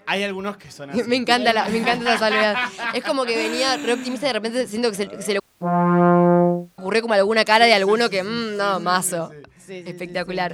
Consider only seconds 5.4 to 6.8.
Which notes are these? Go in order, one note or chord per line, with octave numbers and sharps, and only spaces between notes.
F3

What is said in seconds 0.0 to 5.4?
Hay algunos que son así. Me encanta, la, me encanta esa salvedad. Es como que venía re optimista y de repente siento que se, que se le